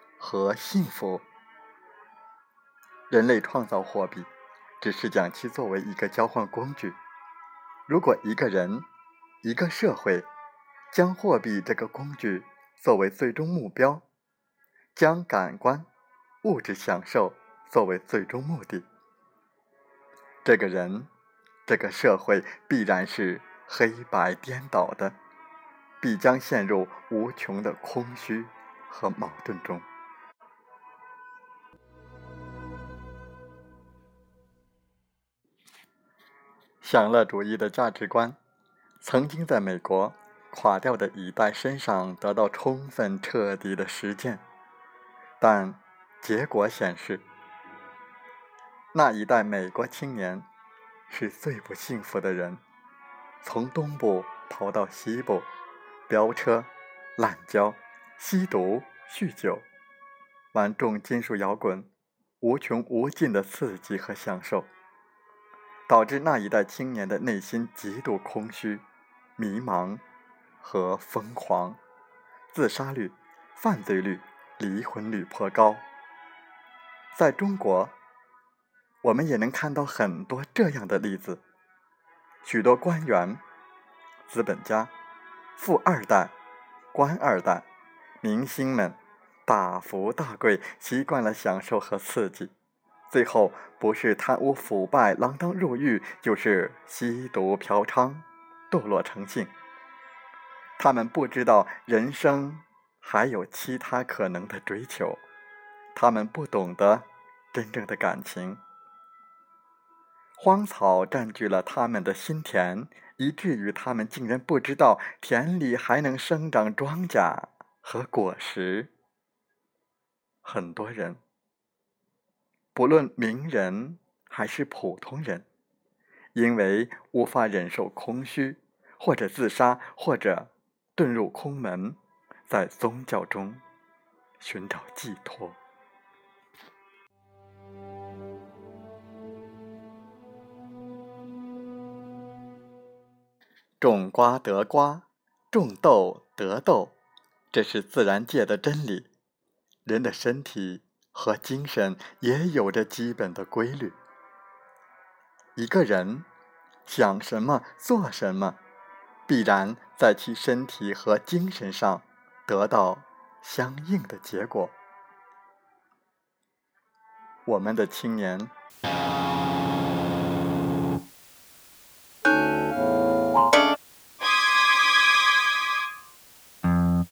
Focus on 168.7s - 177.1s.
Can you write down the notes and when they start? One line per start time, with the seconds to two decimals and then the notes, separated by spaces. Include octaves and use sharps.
168.84 F2 C#3
172.25 D2 C#4 D#4 A4 F#6 G6
172.71 E2 A2 F5
173.34 G#5 A#5 C6
173.53 C#3 A3 D4 G#4 D5 D#5 C#7
174.24 C6 D6 D#6 G#6 B6
176.64 F2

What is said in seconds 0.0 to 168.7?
和幸福。人类创造货币，只是将其作为一个交换工具。如果一个人，一个社会，将货币这个工具作为最终目标，将感官、物质享受作为最终目的，这个人、这个社会必然是黑白颠倒的，必将陷入无穷的空虚和矛盾中。享乐主义的价值观曾经在美国。垮掉的一代身上得到充分彻底的实践，但结果显示，那一代美国青年是最不幸福的人。从东部跑到西部，飙车、滥交、吸毒、酗酒，玩重金属摇滚，无穷无尽的刺激和享受，导致那一代青年的内心极度空虚、迷茫。和疯狂，自杀率、犯罪率、离婚率颇高。在中国，我们也能看到很多这样的例子：许多官员、资本家、富二代、官二代、明星们大富大贵，习惯了享受和刺激，最后不是贪污腐败、锒铛入狱，就是吸毒嫖娼、堕落成性。他们不知道人生还有其他可能的追求，他们不懂得真正的感情。荒草占据了他们的心田，以至于他们竟然不知道田里还能生长庄稼和果实。很多人，不论名人还是普通人，因为无法忍受空虚，或者自杀，或者。遁入空门，在宗教中寻找寄托。种瓜得瓜，种豆得豆，这是自然界的真理。人的身体和精神也有着基本的规律。一个人想什么，做什么。必然在其身体和精神上得到相应的结果。我们的青年、